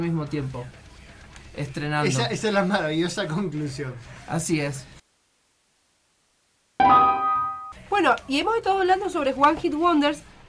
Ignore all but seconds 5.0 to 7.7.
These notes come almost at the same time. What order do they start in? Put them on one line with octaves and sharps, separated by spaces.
G5 B5 D#6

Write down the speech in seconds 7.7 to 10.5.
Bueno, y hemos estado hablando sobre One Hit Wonders